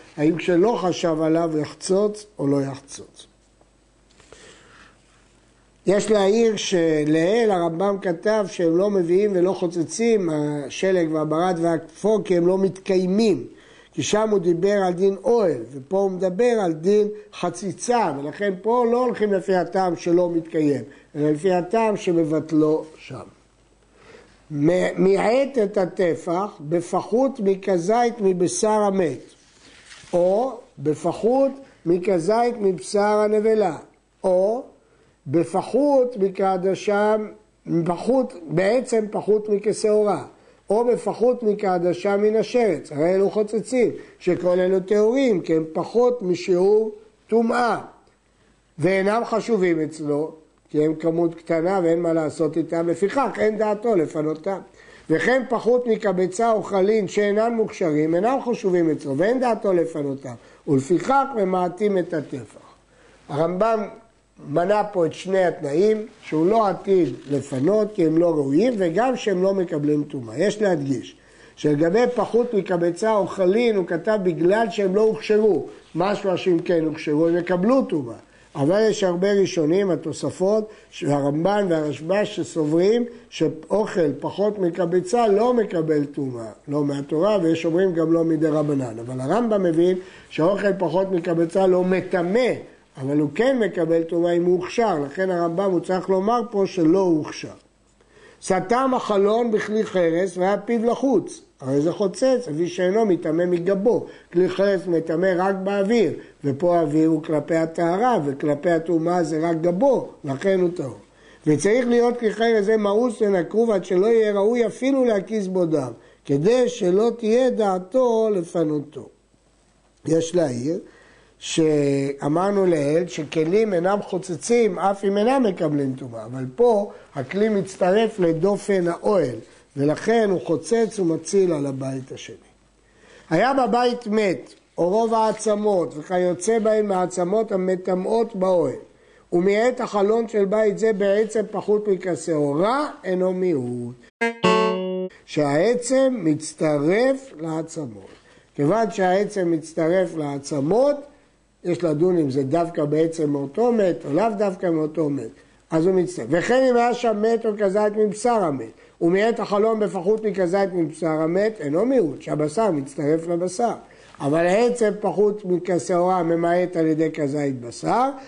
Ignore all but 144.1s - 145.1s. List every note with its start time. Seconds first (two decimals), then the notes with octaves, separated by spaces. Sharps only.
144.21 A#3
144.44 F#3 A3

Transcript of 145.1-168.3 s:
שהעצם מצטרף לעצמות. כיוון שהעצם מצטרף לעצמות יש לדון אם זה דווקא בעצם מאותו מת או לאו דווקא מאותו מת. אז הוא מצטרף. וכן אם היה שם מת או כזית מבשר המת, ומעת החלום בפחות מכזית מבשר המת, אינו מיעוט, שהבשר מצטרף לבשר. אבל העצם פחות מכשעורה ממעט על ידי כזית בשר,